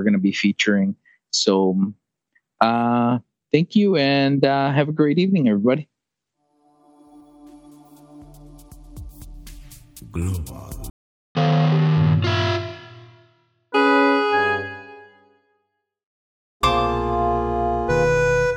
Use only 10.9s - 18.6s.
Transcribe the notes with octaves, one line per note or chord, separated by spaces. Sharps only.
D#3 B3 A4 C5 F5
G4
G2 A#2
F4 E5
C#4 G#4 B4
G2 G#5
C2 B2 A#3 F4 G#4 C5 A5 D6
E1 B2 D#3 B4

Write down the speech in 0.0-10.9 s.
going to be featuring. So, uh, thank you, and uh, have a great evening, everybody. Global